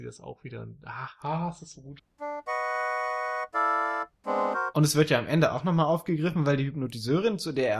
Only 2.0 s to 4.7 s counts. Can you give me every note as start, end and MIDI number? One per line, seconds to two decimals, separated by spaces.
2.20 2.39 62
2.47 3.43 71
2.47 3.43 75
2.47 3.43 78
2.47 3.43 85
3.54 4.02 64
3.54 4.02 69
3.54 4.02 74
3.54 4.02 77
4.26 4.53 56
4.26 4.53 59
4.26 4.53 60
4.26 4.53 62
4.54 4.68 66
4.54 4.68 70
4.54 4.68 72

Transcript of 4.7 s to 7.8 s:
Und es wird ja am Ende auch nochmal aufgegriffen, weil die Hypnotiseurin, zu der er